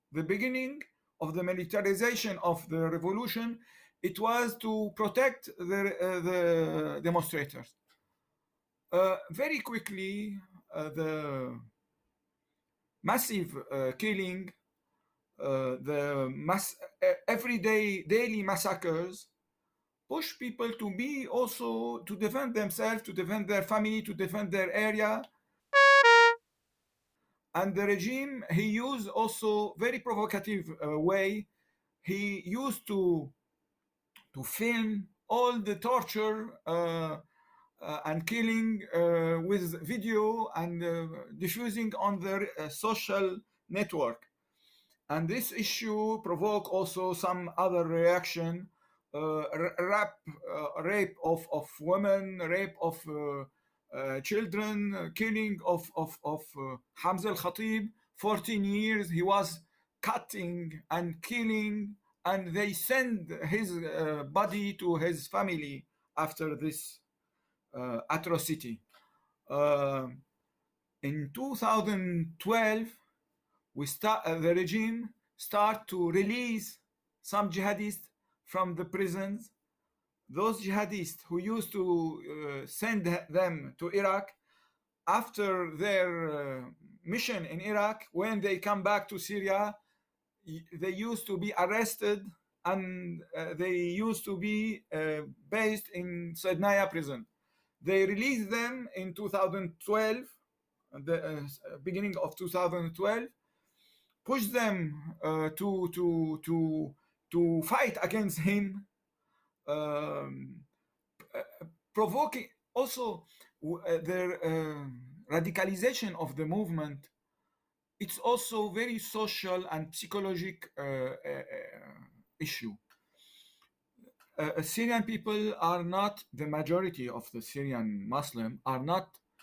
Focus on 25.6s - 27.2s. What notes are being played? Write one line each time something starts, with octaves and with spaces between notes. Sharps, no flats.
C#5
A#4